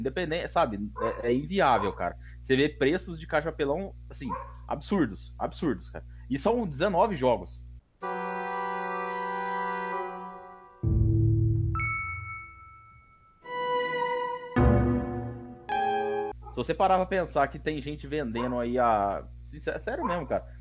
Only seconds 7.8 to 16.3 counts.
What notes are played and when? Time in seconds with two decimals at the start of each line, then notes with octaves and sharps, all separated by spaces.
8.02 F#3 G4 B4
10.83 G1 C2 F2 A2
11.75 E6 C#7
13.47 B4 B5
14.56 C#2 A#2 B3
15.69 A2 G#4 G5 G#5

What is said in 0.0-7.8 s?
Independente, sabe, é, é inviável, cara. Você vê preços de caixa de papelão, assim, absurdos, absurdos, cara. E são 19 jogos.